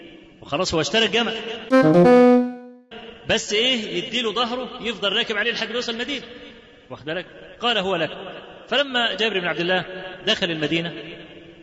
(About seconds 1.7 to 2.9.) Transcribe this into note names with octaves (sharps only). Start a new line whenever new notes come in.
C4
D#3
F3
B3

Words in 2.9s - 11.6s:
بس إيه؟ يديله ظهره يفضل راكب عليه لحد يوصل المدينة. واخد بالك؟ قال هو لك. فلما جابر بن عبد الله دخل المدينة